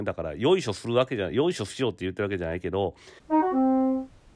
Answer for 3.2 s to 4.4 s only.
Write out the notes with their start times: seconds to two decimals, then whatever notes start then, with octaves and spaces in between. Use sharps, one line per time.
3.30 D#4
3.41 F#4
3.53 C4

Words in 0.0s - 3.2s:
だから、よいしょするわけじゃない、よいしょしようって言ってるわけじゃないけど、